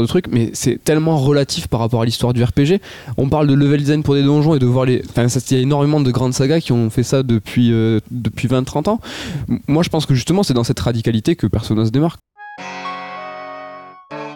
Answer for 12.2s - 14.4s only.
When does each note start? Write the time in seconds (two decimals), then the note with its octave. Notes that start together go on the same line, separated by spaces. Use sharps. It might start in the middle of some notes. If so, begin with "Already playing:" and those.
12.38 G#5
12.58 F#2 C#3 F#3 C5 F#5
12.85 C#6
13.17 D#5
14.11 D3 A3 C#5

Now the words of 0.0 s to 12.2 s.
de truc, mais c'est tellement relatif par rapport à l'histoire du RPG. On parle de level design pour des donjons et de voir les. Enfin, il y a énormément de grandes sagas qui ont fait ça depuis, euh, depuis 20-30 ans. Moi, je pense que justement, c'est dans cette radicalité que Persona se démarque.